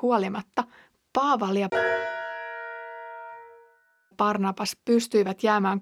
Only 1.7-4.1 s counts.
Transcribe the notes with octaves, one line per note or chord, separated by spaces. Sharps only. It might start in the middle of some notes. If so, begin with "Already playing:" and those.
A#4 E5 F#6 G#6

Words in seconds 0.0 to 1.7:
huolimatta Paavali ja